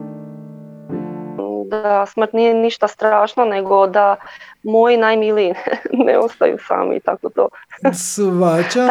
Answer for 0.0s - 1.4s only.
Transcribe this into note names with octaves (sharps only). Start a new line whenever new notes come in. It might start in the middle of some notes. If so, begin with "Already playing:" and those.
Already playing: D#3 A3 D4
D3 F3 A3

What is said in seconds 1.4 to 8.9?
da smrt nije ništa strašno nego da moji najmiliji ne ostaju sami tako to. Svačam.